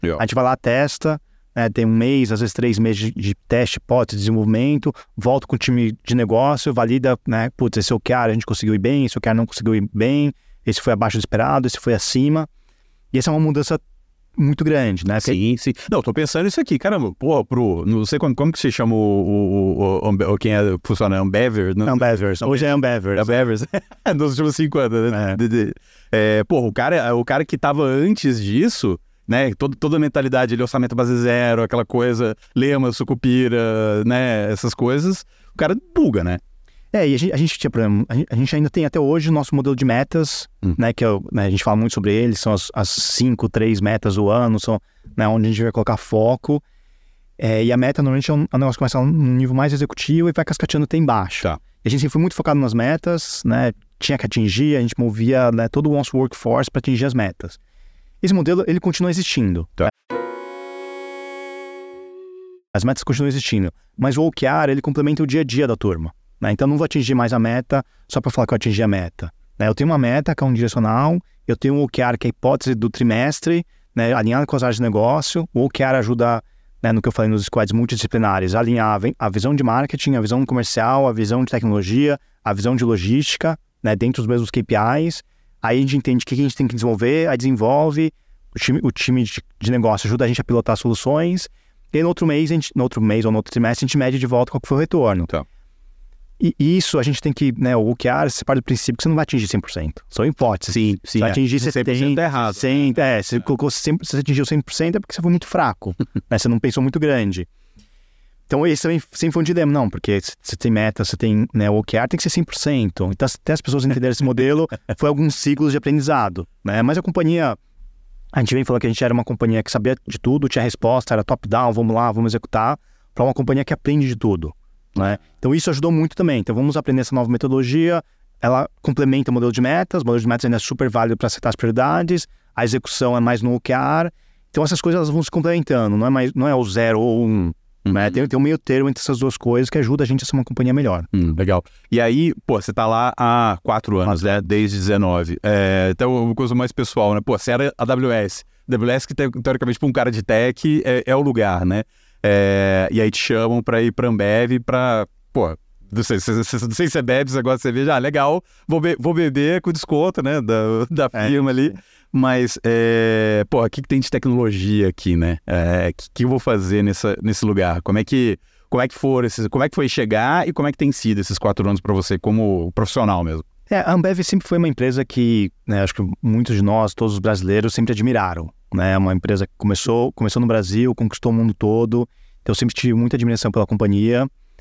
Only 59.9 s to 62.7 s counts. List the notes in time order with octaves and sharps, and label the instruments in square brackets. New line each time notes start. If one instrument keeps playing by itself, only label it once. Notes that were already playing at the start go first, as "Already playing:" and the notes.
[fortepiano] B3 F4 A#4 [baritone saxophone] C#4 [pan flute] F#4 [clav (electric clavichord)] B4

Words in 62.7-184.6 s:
as metas continuam existindo, mas o OKR, ele complementa o dia a dia da turma. né? Então, eu não vou atingir mais a meta só para falar que eu atingi a meta. Né? Eu tenho uma meta, que é um direcional, eu tenho um OKR, que é a hipótese do trimestre, né, alinhado com as áreas de negócio. O OKR ajuda, né, no que eu falei nos squads multidisciplinares, alinhar a vi- a visão de marketing, a visão comercial, a visão de tecnologia, a visão de logística, né, dentro dos mesmos KPIs. Aí a gente entende o que a gente tem que desenvolver, aí desenvolve, o time, o time de, de negócio ajuda a gente a pilotar soluções, e no outro mês, gente, no outro mês ou no outro trimestre, a gente mede de volta qual foi o retorno. Tá. E isso a gente tem que, né, o OKR se parte do princípio que você não vai atingir 100%. São hipóteses. Sim, Você vai atingir 100% 70%, é errado. 100%, é, você colocou 100%, se você atingiu 100% é porque você foi muito fraco, né, você não pensou muito grande. Então esse também sempre foi um dilema, não, porque você tem meta, você tem né, o OKR, tem que ser 100%. Então até as pessoas entenderem esse modelo, foi alguns ciclos de aprendizado, né, mas a companhia, a gente vem falando que a gente era uma companhia que sabia de tudo, tinha resposta, era top-down, vamos lá, vamos executar, para uma companhia que aprende de tudo, né. Então isso ajudou muito também, então vamos aprender essa nova metodologia, ela complementa o modelo de metas, o modelo de metas ainda é super válido para acertar as prioridades, a execução é mais no OKR, então essas coisas elas vão se complementando, não é, mais, não é o zero ou um, né? Tem, tem um meio termo entre essas duas coisas que ajuda a gente a ser uma companhia melhor. Hum, legal. E aí, pô, você tá lá há quatro anos, né? Desde 19. É, então, uma coisa mais pessoal, né? Pô, você era AWS. AWS, que te- teoricamente, pra um cara de tech, é, é o lugar, né? É, e aí te chamam pra ir pra Ambev pra, pô, não sei, se- se- não sei se você bebe, você gosta de cerveja, ah, legal, vou, be- vou beber com desconto, né, da, da É. firma ali, mas, é, pô, o que, que tem de tecnologia aqui, né, o que, que eu vou fazer nessa, nesse lugar, como é que, como é que foram esses, como é que foi chegar e como é que tem sido esses quatro anos pra você como profissional mesmo? É, a Ambev sempre foi uma empresa que, né, acho que muitos de nós, todos os brasileiros, sempre admiraram. Né? Uma empresa que começou, começou no Brasil, conquistou o mundo todo. Então eu sempre tive muita admiração pela companhia,